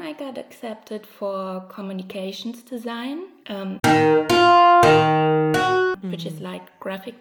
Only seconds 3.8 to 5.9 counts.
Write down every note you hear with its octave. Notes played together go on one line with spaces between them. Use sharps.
D#3
F4
D#3
F#4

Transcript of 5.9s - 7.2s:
mm-hmm. which is mm-hmm. like graphic